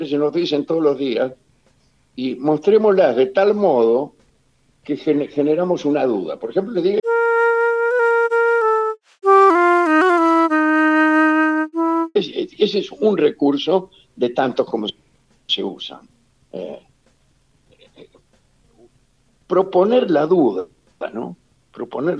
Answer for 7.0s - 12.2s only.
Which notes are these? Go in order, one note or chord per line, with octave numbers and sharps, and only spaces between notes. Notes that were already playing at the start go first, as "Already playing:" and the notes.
A#4
B4
A#4
A#4
A4
G4
E4
F4
D#4
F#4
F4
E4
D#4
E4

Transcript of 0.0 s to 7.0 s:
que se nos dicen todos los días y mostrémoslas de tal modo que generamos una duda. Por ejemplo, le digo,